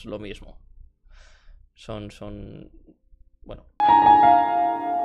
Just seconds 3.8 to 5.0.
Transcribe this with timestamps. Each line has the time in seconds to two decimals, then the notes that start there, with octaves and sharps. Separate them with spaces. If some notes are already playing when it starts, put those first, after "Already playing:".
Already playing: G#5
3.89 A#5
4.02 A#5
4.06 G#5
4.23 F5